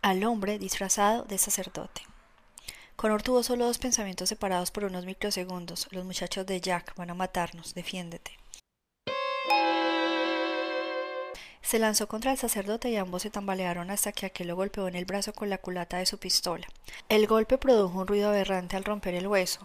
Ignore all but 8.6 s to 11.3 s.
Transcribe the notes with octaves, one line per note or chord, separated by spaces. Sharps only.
C5 C#5
E4 F#4 D5 G#5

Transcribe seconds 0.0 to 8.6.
al hombre disfrazado de sacerdote. Connor tuvo solo dos pensamientos separados por unos microsegundos. Los muchachos de Jack van a matarnos, defiéndete.